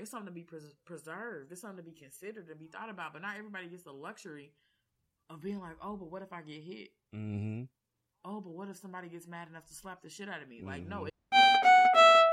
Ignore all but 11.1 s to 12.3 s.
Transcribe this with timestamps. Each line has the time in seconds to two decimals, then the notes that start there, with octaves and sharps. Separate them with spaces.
11.33 G5
11.64 F#5
11.95 E5